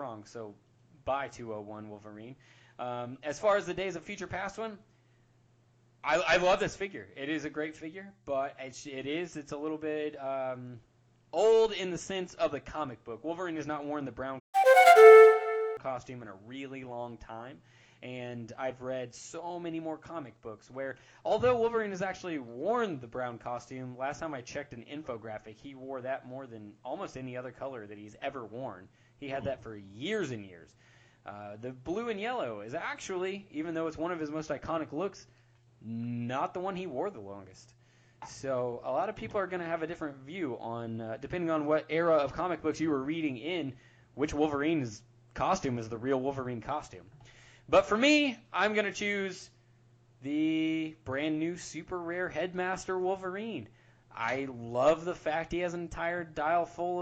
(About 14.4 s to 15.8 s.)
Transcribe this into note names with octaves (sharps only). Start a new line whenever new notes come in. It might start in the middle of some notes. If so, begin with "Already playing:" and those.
G5
C5
F#5
F5
A4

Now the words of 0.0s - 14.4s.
wrong. So buy 201 Wolverine. Um, as far as the Days of Future Past one, I, I love this figure. It is a great figure, but it's, it is it's a little bit um, old in the sense of the comic book. Wolverine has not worn the brown